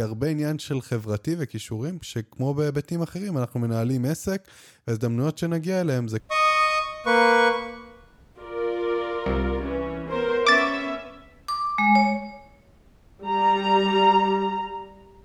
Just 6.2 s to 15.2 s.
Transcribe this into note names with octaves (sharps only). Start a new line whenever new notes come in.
D#5 C#6 D#6
A#3 B4 C#6
F4 A#4 D5
C2
E3 C#4
B3 A#4 C5
B3 C#4 E5 D6 A6
D6
G#3
C#5
G3 A#5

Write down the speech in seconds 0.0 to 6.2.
הרבה עניין של חברתי וכישורים, שכמו בהיבטים אחרים, אנחנו מנהלים עסק, והזדמנויות שנגיע אליהם זה